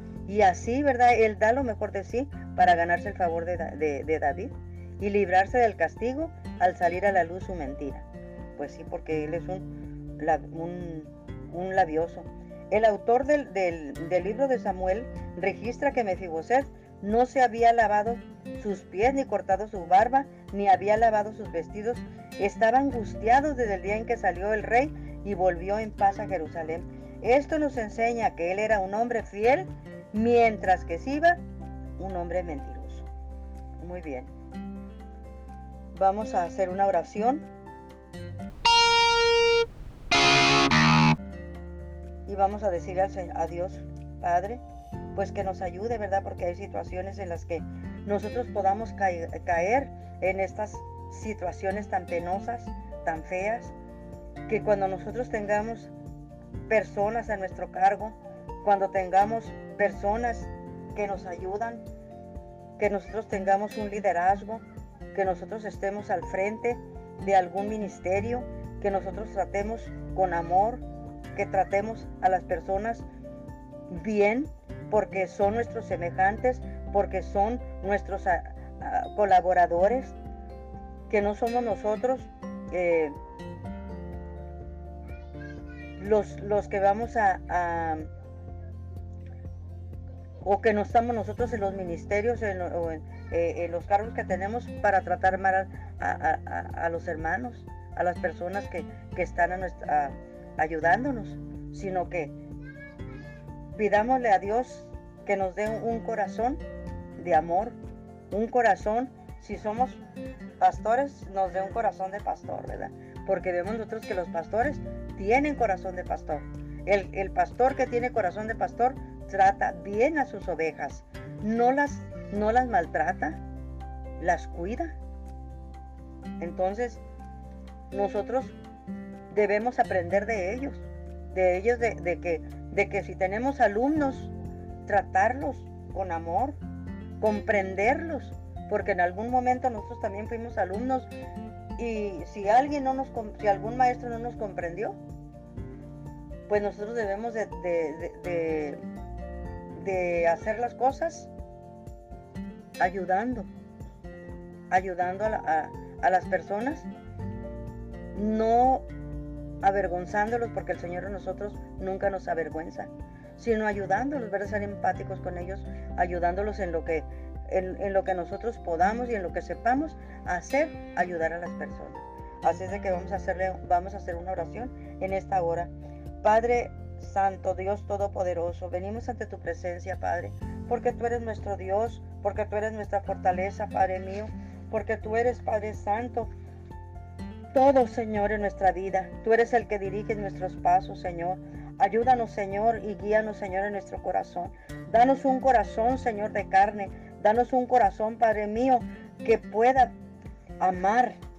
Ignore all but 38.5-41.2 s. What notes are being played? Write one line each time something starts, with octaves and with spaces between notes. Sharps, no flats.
A#4
C#3 F4
D#2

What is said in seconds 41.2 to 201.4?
y vamos a decirle a Dios, Padre, pues que nos ayude, ¿verdad? Porque hay situaciones en las que nosotros podamos caer en estas situaciones tan penosas, tan feas, que cuando nosotros tengamos personas a nuestro cargo, cuando tengamos personas que nos ayudan, que nosotros tengamos un liderazgo, que nosotros estemos al frente de algún ministerio, que nosotros tratemos con amor, que tratemos a las personas bien, porque son nuestros semejantes, porque son nuestros ah, ah, colaboradores, que no somos nosotros eh, los, los, que vamos a, o que no estamos nosotros en los ministerios en, o en, eh, los cargos que tenemos para tratar mal a los hermanos a las personas que, están a nuestra, ayudándonos, sino que pidámosle a Dios que nos dé un corazón de amor, un corazón, si somos pastores, nos dé un corazón de pastor, ¿verdad? Porque vemos nosotros que los pastores tienen corazón de pastor. El, el pastor que tiene corazón de pastor trata bien a sus ovejas, no las, no las maltrata, las cuida. Entonces, nosotros debemos aprender de ellos, de ellos de, que, de que si tenemos alumnos, tratarlos con amor, comprenderlos, porque en algún momento nosotros también fuimos alumnos y si alguien no nos, si algún maestro no nos comprendió, pues nosotros debemos de, de, hacer las cosas ayudando, ayudando a, a las personas, no avergonzándolos, porque el Señor a nosotros nunca nos avergüenza, sino ayudándolos, ¿verdad? Ser empáticos con ellos, ayudándolos en lo que en, lo que nosotros podamos y en lo que sepamos hacer, ayudar a las personas. Así es de que vamos a hacerle, vamos a hacer una oración en esta hora. Padre Santo, Dios Todopoderoso, venimos ante tu presencia, Padre, porque tú eres nuestro Dios, porque tú eres nuestra fortaleza, Padre mío, porque tú eres Padre Santo. Todo, Señor, en nuestra vida. Tú eres el que dirige nuestros pasos, Señor. Ayúdanos, Señor, y guíanos, Señor, en nuestro corazón. Danos un corazón, Señor, de carne, Danos un corazón, Padre mío, que pueda amar,